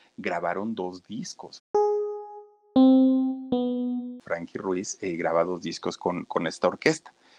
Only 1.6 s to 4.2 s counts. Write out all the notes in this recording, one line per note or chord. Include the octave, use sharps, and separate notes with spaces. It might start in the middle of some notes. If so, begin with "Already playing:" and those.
G#4
C4
B3